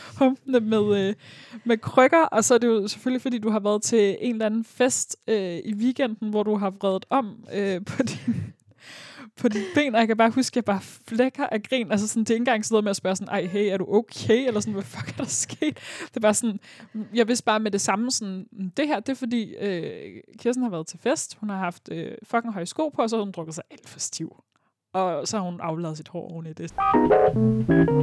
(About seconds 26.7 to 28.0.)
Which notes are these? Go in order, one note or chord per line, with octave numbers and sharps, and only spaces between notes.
G5 D6 D#6
B3 D#4 F4 G#4 A#5
G#4 A4 C5 D5 D#5 F#5
B2 A3
D2 E3 C#4 E4 G4 G#6
D3 C4 A#4